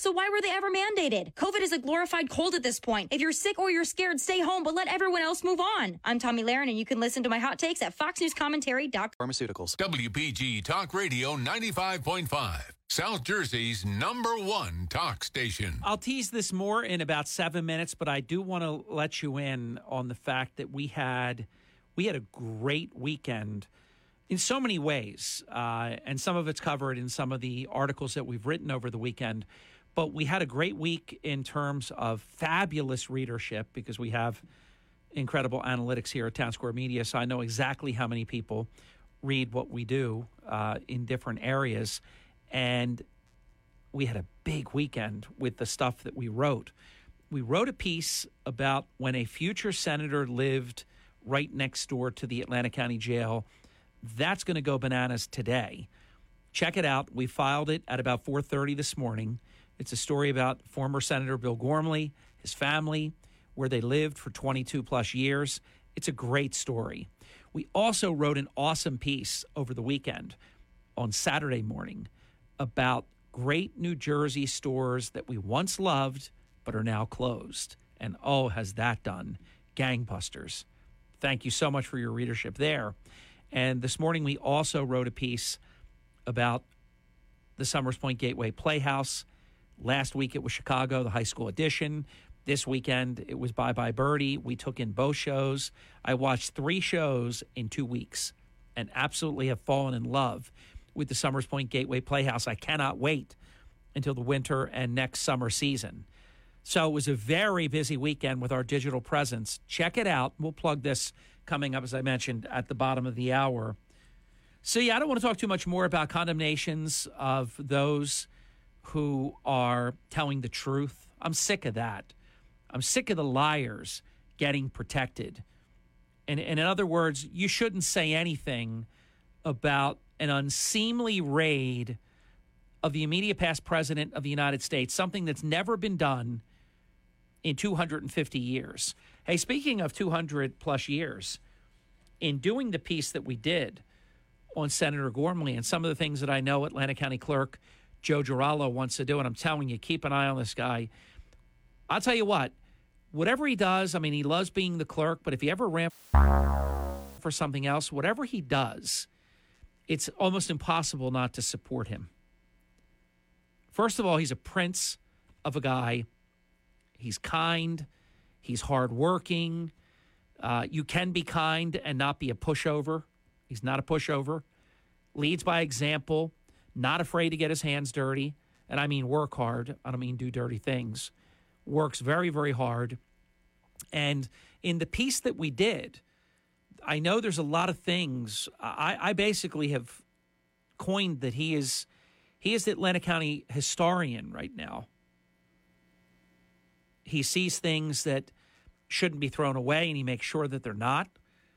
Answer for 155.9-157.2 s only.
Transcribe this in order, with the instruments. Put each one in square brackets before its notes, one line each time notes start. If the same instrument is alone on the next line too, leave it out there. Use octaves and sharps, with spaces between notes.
[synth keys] C#2